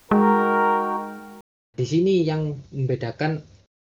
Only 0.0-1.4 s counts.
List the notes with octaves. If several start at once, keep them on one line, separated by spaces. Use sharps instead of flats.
G#3 D#4 F#4 A#4 G5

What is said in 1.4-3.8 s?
Di sini yang membedakan